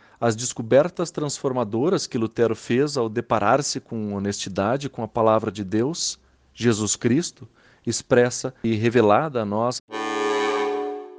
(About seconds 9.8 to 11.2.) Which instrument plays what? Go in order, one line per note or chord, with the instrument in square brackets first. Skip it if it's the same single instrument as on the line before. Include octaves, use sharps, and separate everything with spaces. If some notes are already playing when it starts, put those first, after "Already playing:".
[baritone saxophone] A2 [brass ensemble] D4 F#4 G#4